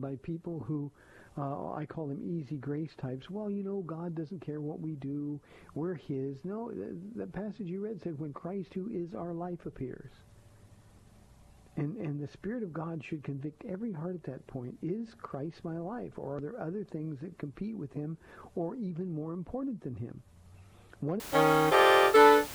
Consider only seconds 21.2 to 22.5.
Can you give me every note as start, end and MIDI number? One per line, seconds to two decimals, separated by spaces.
21.33 21.68 51
21.33 21.68 61
21.71 22.08 65
21.71 22.08 67
21.71 22.08 69
21.71 22.08 72
21.71 22.08 74
21.71 22.08 75
22.15 22.38 62
22.15 22.38 69
22.15 22.38 71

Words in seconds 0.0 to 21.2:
by people who uh, I call them easy grace types. Well, you know, God doesn't care what we do. We're His. No, the, the passage you read said when Christ, who is our life, appears. And, and the Spirit of God should convict every heart at that point. Is Christ my life? Or are there other things that compete with him or even more important than him? One